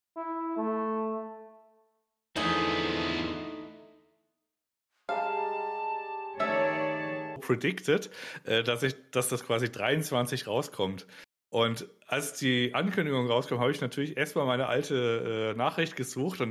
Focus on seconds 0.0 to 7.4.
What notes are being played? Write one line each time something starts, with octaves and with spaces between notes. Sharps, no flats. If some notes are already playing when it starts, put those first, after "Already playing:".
E4
A3
E2 D3 F3 A3 B3 D#4 E4 G#4
G3 G#3 F5 A5 A#5
D#3 A3 C#5 D5 E5 A5